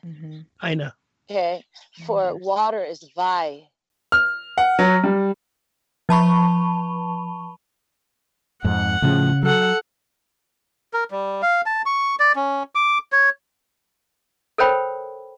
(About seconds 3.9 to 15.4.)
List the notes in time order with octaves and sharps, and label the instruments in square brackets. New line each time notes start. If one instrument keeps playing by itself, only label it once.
[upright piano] F6
F#5
F#3
G3
[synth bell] F3 A5 B5 C#6
[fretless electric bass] F2 G#2 [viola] F#5
[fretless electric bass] A2 F3 [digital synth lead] C#3
[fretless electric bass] F#3 [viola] A4 F#5
[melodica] A#4
G3
F5
A5
C#6
D5
C#4
D6
C#5
[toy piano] A4 A#4 C5 C#5 G5 B5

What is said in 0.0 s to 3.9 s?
Mm-hmm. Aina. Okay, for yes. water is Vai.